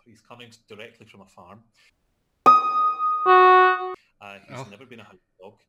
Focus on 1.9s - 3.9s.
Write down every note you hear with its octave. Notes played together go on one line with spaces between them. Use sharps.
D#6
F#4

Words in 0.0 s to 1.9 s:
He's coming directly from a farm.